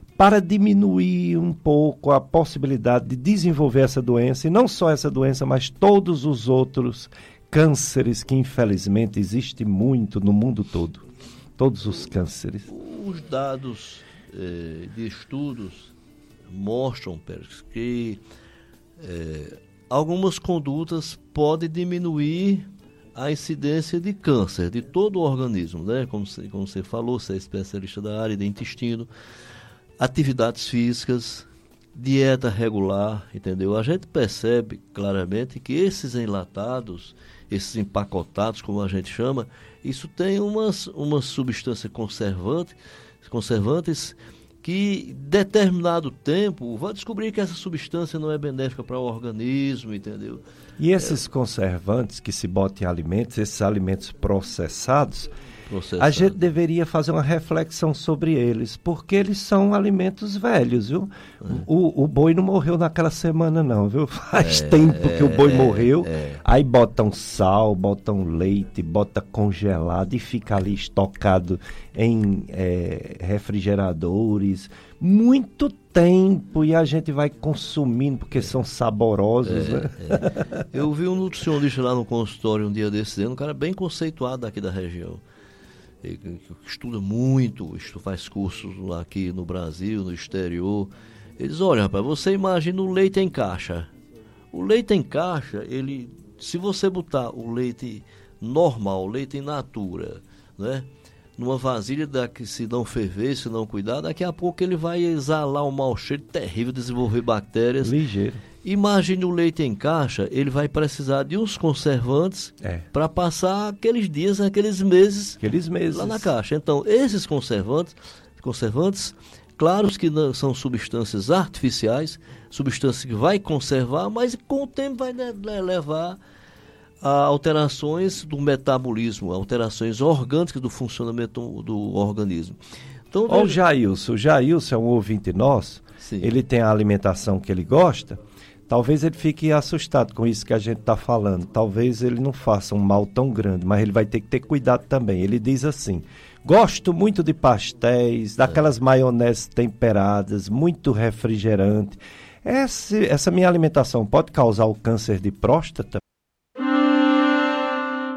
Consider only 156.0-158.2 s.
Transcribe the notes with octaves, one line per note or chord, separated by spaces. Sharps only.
C4 D4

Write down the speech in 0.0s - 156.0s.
para diminuir um pouco a possibilidade de desenvolver essa doença, e não só essa doença, mas todos os outros cânceres que infelizmente existem muito no mundo todo. Todos os cânceres. Os dados eh, de estudos mostram, Pérez, que eh, algumas condutas podem diminuir a incidência de câncer de todo o organismo, né? Como, como você falou, você é especialista da área de intestino, atividades físicas, dieta regular, entendeu? A gente percebe claramente que esses enlatados, esses empacotados, como a gente chama, isso tem umas, uma substância conservante, conservantes que determinado tempo vai descobrir que essa substância não é benéfica para o organismo, entendeu? E esses conservantes que se botam em alimentos, esses alimentos processados, Processado. a gente deveria fazer uma reflexão sobre eles, porque eles são alimentos velhos, viu? O, o boi não morreu naquela semana, não, viu? Faz tempo que o boi é, morreu. é. Aí botam sal, botam leite, bota congelado e fica ali estocado em eh, refrigeradores. Muito tempo e a gente vai consumindo porque são saborosos, né? É. Eu vi um nutricionista lá no consultório um dia desses, um cara bem conceituado daqui da região. Ele que estuda muito, faz cursos aqui no Brasil, no exterior. Ele diz, olha, rapaz, você imagina o leite em caixa. O leite em caixa, ele. Se você botar o leite normal, leite in natura, né? Numa vasilha da que se não ferver, se não cuidar, daqui a pouco ele vai exalar um mau cheiro terrível, desenvolver bactérias. Ligeiro. Imagine o leite em caixa, ele vai precisar de uns conservantes É. para passar aqueles dias, aqueles meses Aqueles meses. lá na caixa. Então, esses conservantes, conservantes, claros que não são substâncias artificiais, substâncias que vai conservar, mas com o tempo vai le- le- levar alterações do metabolismo, alterações orgânicas do funcionamento do organismo. Então, Olha o Jailson. O Jailson é um ouvinte nosso. Sim. Ele tem a alimentação que ele gosta. Talvez ele fique assustado com isso que a gente está falando. Talvez ele não faça um mal tão grande, mas ele vai ter que ter cuidado também. Ele diz assim: gosto muito de pastéis, daquelas maioneses temperadas, muito refrigerante. Esse- essa minha alimentação pode causar o câncer de próstata?